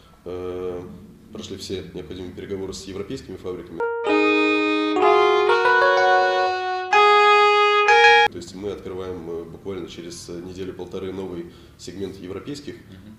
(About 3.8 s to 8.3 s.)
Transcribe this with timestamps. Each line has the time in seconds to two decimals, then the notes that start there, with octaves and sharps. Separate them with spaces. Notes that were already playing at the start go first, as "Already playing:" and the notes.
Already playing: A#4
4.06 D#4 G#4
4.96 F#4
5.02 F4 G#4
5.49 F#4 A#4
5.65 B4
5.82 C#5
5.97 F#5
6.92 G#4 G#5
7.87 A#4 G#5
8.04 G#5